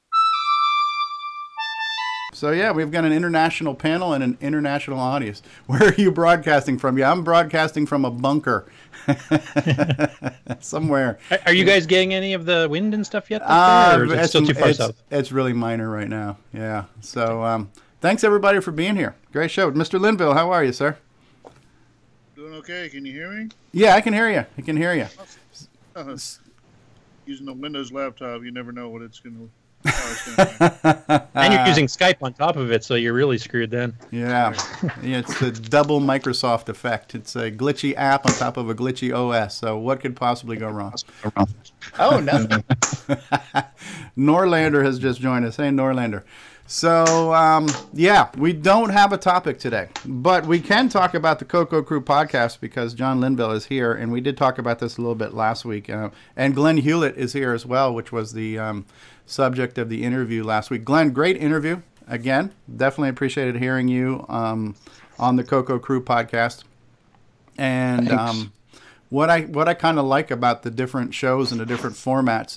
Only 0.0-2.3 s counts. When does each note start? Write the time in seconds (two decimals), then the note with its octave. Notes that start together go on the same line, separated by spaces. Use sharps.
0.12 E6
0.33 D6
1.56 A5
1.77 A5
1.97 B5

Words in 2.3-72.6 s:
So yeah, we've got an international panel and an international audience. Where are you broadcasting from? Yeah, I'm broadcasting from a bunker somewhere. Are- Are you guys getting any of the wind and stuff yet? Uh, or is it it's, still too far it's- south? it's really minor right now. Yeah. So um, thanks everybody for being here. Great show, Mr. Linville. How are you, sir? Doing okay? Can you hear me? Yeah, I can hear you. I can hear you. Uh, using a Windows laptop, you never know what it's going to. Uh, And you're using Skype on top of it, so you're really screwed then. Yeah. yeah, it's the double Microsoft effect. It's a glitchy app on top of a glitchy OS. So what could possibly go wrong? Oh, nothing. Norlander has just joined us. Hey, Norlander. So, um, yeah, we don't have a topic today, but we can talk about the Coco Crew podcast because John Linville is here, and we did talk about this a little bit last week. Uh, and Glenn Hewlett is here as well, which was the um, subject of the interview last week. Glenn, great interview. Again, definitely appreciated hearing you um, on the Coco Crew podcast. And um, what I what I kind of like about the different shows and the different formats